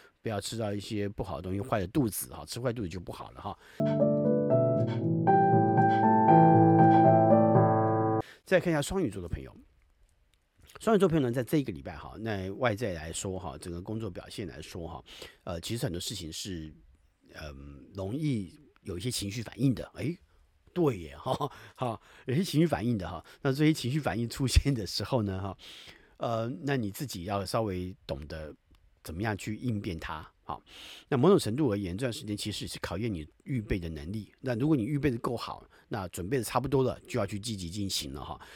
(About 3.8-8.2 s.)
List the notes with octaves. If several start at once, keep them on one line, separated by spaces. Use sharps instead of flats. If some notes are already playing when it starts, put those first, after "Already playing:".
Already playing: G2 D3 A3 E5
A3 D5
A3 B4
B2 E5
A2
E3
G3 G5
A2
A2 G5
A3 A5
E3 G5
A2
A2 G5
G5
A2 E5
A3 D5
A2